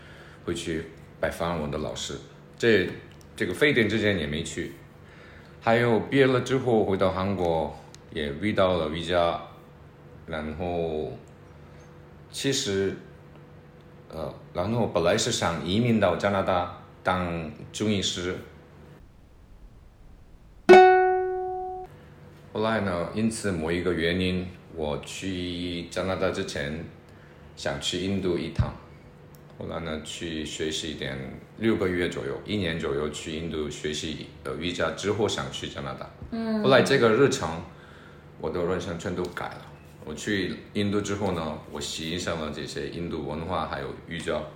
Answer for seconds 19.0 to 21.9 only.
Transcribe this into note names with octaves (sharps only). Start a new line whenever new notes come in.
F#4 F#5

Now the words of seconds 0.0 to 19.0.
会去拜访我的老师。这这个非典之前也没去。还有毕业了之后回到韩国，也遇到了一家，然后其实呃，然后本来是想移民到加拿大当中医师，